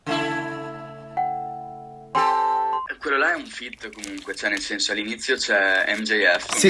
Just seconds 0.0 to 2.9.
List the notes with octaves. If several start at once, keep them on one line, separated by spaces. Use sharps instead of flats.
C#3 A3 E4
F#5 G5
C4 G4 A4 G5 G#5 C6
C6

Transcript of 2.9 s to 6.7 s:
Eh, Quello là è un fit comunque, cioè nel senso all'inizio c'è MJF, un Sì.